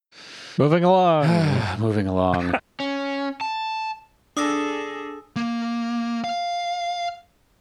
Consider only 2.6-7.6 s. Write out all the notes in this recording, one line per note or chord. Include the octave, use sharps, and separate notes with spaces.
C#4
A5
D4 G#4 A4 D#6 E6 A#6
A#3
F5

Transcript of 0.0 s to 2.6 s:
Moving along. Moving along.